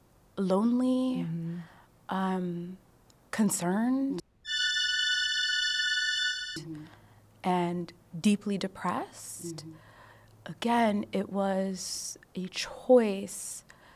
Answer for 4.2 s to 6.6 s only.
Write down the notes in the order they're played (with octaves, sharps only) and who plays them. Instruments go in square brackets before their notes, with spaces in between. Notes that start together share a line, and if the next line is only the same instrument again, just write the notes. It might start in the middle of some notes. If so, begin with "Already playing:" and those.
[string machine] F#6 A6